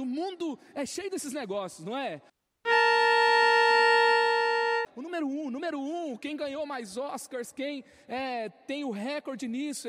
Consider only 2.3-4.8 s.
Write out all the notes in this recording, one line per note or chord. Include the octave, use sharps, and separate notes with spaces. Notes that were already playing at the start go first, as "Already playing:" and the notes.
A#4 A5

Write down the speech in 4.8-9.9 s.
O número um, número um, quem ganhou mais Oscars, quem é, tem o recorde nisso.